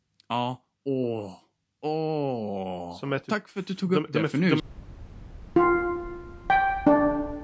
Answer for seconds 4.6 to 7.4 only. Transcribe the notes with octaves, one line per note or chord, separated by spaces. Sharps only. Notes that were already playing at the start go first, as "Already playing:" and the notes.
F4
G5
D4